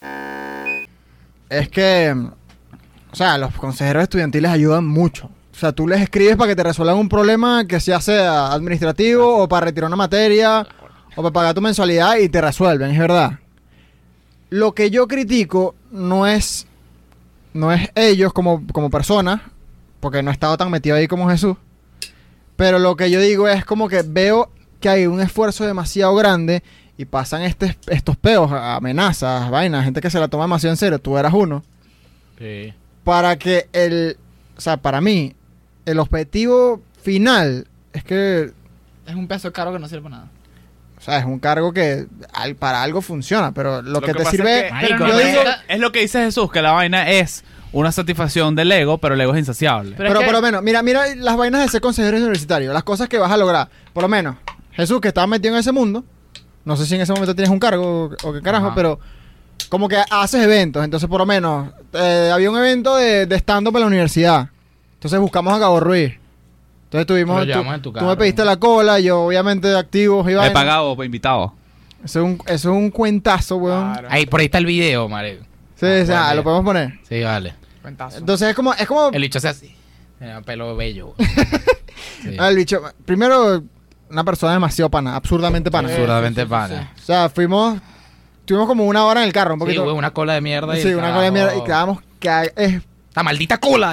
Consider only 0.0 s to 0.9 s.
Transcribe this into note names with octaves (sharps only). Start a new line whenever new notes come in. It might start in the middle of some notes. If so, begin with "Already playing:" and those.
C#2
D#7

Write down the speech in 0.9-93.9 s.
es que, o sea, los consejeros estudiantiles ayudan mucho. O sea, tú les escribes para que te resuelvan un problema que ya sea administrativo o para retirar una materia o para pagar tu mensualidad y te resuelven, es verdad. Lo que yo critico no es, no es ellos como, como personas, porque no he estado tan metido ahí como Jesús. Pero lo que yo digo es como que veo que hay un esfuerzo demasiado grande y pasan este- estos peos, amenazas, vainas, gente que se la toma demasiado en serio, tú eras uno, Sí. para que el, o sea, para mí, el objetivo final es que, Es un pedazo caro que no sirve para nada. O sea, es un cargo que al- para algo funciona, pero lo, que, te sirve, es que- Marico, yo no digo- es- lo que dice Jesús, que la vaina es una satisfacción del ego, pero el ego es insaciable. Pero Pero, es que- por lo menos, mira, mira las vainas de ser consejero universitario, las cosas que vas a lograr. Por lo menos, Jesús, que estaba metido en ese mundo, no sé si en ese momento tienes un cargo o, o qué carajo, Ajá. pero como que haces eventos. Entonces, por lo menos, eh, había un evento de, de stand-up en la universidad. Entonces buscamos a Cabo Ruiz. Entonces tuvimos. Tú, llevamos en tu tú me pediste la cola, yo obviamente activo. He pagado o invitado. Eso es un, eso es un cuentazo, weón. Claro. Ahí, por ahí está el video, marico. Sí, Ah, o sea, buen lo podemos poner. Sí, vale. Cuentazo. Entonces es como, es como El bicho hace así. Pelo bello. Sí. Ah, el bicho. Primero, una persona demasiado pana, absurdamente pana. Sí. Absurdamente sí, sí, pana. O sea, fuimos. Tuvimos como una hora en el carro, un Sí, poquito. güey, una cola de mierda. y Sí, una cosa de mierda. Y quedamos. Que es, ¡Esta maldita cola!